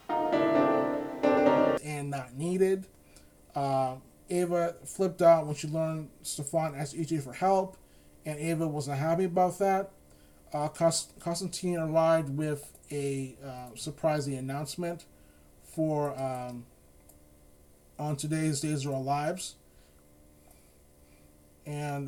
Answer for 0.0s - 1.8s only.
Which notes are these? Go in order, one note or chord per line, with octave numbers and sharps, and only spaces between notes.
D#4 F4
D4 E4
C4 D4
C4 D4
D4
C#4 D#4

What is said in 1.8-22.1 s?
and not needed. Uh, Ava flipped out when she learned Stefan asked EJ for help, and Ava wasn't happy about that. Uh, Const- Constantine arrived with a uh, surprising announcement for um, on today's Days of Our Lives. And